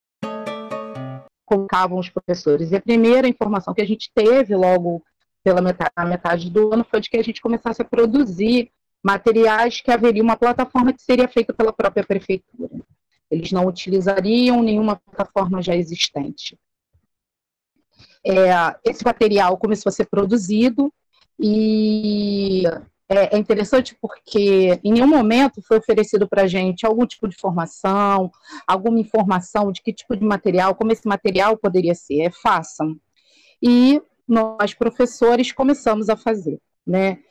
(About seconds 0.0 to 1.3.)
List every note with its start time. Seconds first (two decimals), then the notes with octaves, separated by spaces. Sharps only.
0.23 A3 C#5 D#5
0.46 A3 D5 E5
0.71 A3 C#5 D#5
0.95 C3